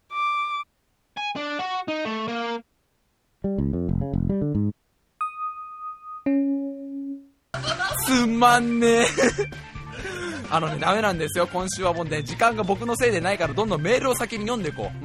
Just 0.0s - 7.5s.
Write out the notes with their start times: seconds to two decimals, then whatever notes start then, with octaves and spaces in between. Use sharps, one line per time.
0.13 D6
1.17 G#5
1.36 D4
1.59 F#4
1.88 D#4
2.05 A3
2.28 A#3
3.44 G3
3.58 C#2
3.73 F2
3.89 F1
4.01 C#3
4.13 F1
4.29 G3
4.42 D3
4.55 G#2
5.21 D#6
6.26 C#4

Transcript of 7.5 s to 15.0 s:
つまんねえ。あのね、ダメなんですよ。今週はもうね、時間が僕のせいでないから、どんどんメールを先に読んでいこう。